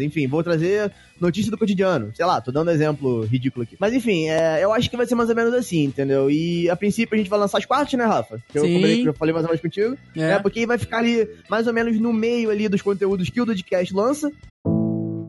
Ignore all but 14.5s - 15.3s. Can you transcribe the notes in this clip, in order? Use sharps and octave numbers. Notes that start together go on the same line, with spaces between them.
A2 E3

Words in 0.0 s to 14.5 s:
Enfim, vou trazer notícia do cotidiano. Sei lá, tô dando exemplo ridículo aqui. Mas enfim, é, eu acho que vai ser mais ou menos assim, entendeu? E a princípio a gente vai lançar as partes, né, Rafa? Que eu, Sim. que eu falei mais ou menos contigo. É. né? Porque vai ficar ali mais ou menos no meio ali dos conteúdos que o Dudcast lança,